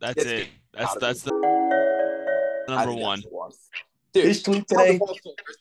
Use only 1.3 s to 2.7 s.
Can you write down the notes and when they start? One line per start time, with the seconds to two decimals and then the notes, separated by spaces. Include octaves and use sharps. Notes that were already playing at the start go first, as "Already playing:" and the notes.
Already playing: C#4 E4 G#4 B4
1.43 D5 F#5
1.71 C#5 E5
1.99 D5
2.27 C#5 E5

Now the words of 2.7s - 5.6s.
the number one. one. Dude, His tweet today ball still Christmas?